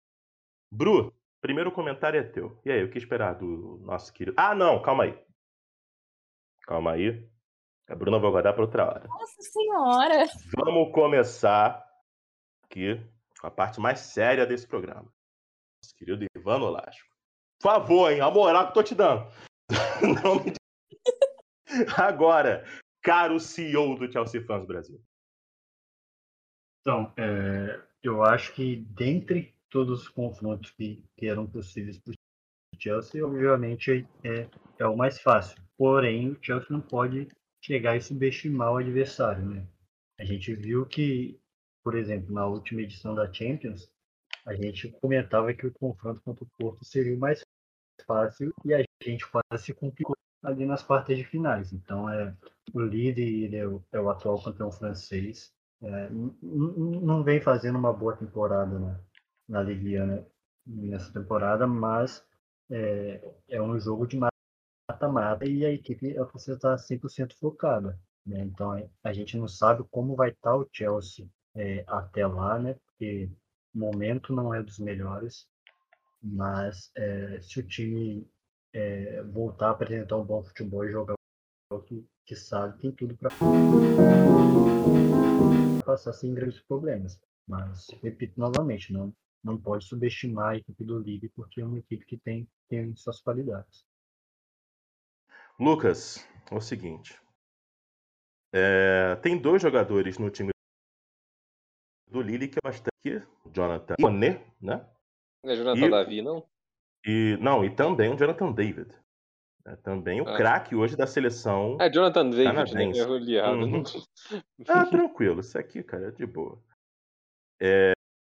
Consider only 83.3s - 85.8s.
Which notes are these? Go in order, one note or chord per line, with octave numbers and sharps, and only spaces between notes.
E3 G#3 B3
E3 G3 A#3
C#3 F#3 A#3 D#4
C#3 F#3 B3 E4 G4
A#3 C#4 F4
D#3 G#3 B3 E4
G#3 C4 E4 A4
D#3 G3 B3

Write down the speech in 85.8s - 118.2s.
passar sem grandes problemas. Mas, repito novamente, não, não pode subestimar a equipe do Lille, porque é uma equipe que tem, tem suas qualidades. Lucas, é o seguinte. É, tem dois jogadores no time do Lille que é bastante. Jonathan Monet, né? Não é Jonathan e, Davi, não? E, não, e também o Jonathan David. É, também o ah. craque hoje da seleção. É Jonathan David, né? Eu li errado. Uhum. ah, tranquilo, isso aqui, cara, é de boa. É,